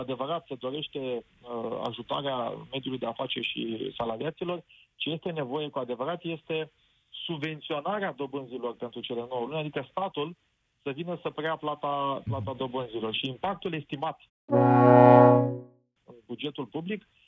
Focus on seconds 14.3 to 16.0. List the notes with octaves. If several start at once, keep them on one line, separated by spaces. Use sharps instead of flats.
B2 C#4